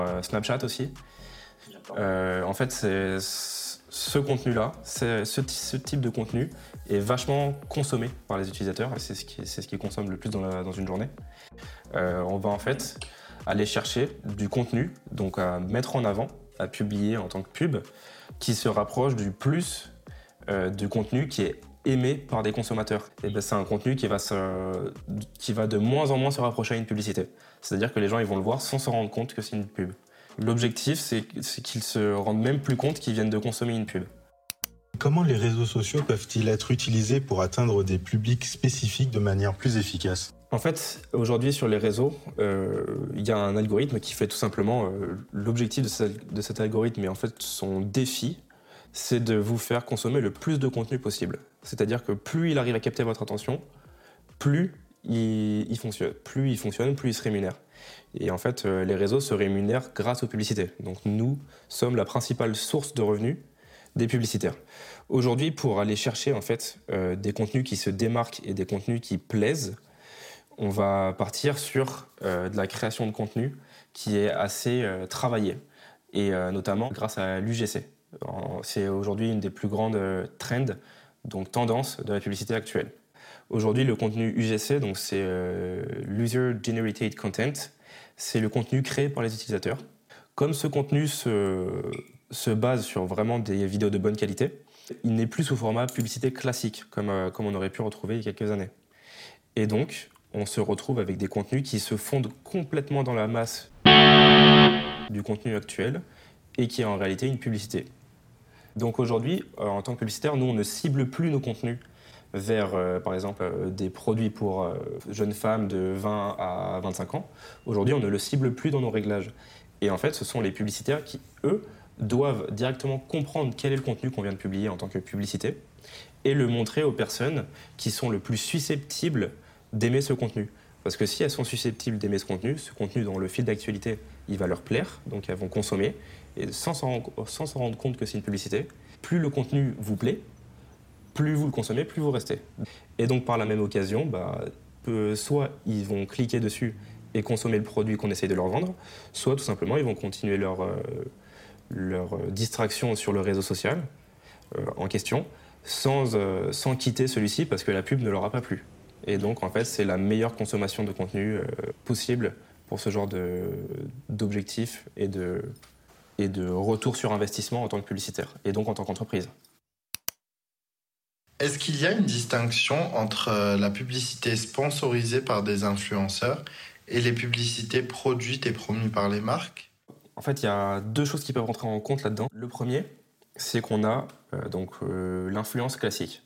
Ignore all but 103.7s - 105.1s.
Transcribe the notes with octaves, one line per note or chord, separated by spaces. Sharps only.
A3 F#4